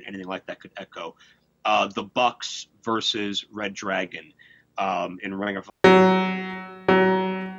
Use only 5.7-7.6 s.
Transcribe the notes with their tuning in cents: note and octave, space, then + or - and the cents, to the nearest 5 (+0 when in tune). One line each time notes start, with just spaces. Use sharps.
F#3 +20
F#3 +30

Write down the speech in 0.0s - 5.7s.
anything like that could echo. Uh, the Bucks versus Red Dragon um, in Ring of